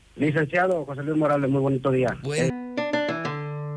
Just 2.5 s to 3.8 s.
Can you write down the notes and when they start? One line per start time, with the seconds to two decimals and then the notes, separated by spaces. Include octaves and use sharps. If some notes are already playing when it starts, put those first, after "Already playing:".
Already playing: B3
2.77 D4
2.93 D4
3.08 E3
3.25 D3